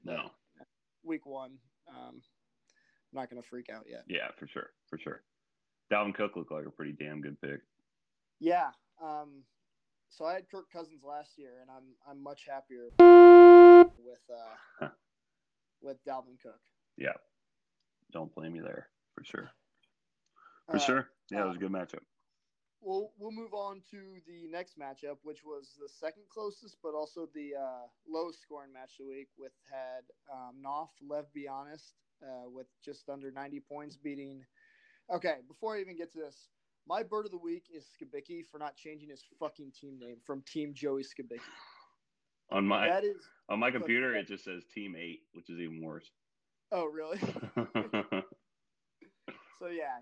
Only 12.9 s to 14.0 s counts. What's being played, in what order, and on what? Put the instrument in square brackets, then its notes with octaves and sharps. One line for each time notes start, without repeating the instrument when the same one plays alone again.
[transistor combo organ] F4